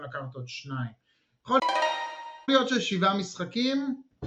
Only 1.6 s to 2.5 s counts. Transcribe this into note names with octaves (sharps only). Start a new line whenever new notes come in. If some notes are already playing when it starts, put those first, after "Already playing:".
B5
G5
D#5
A#5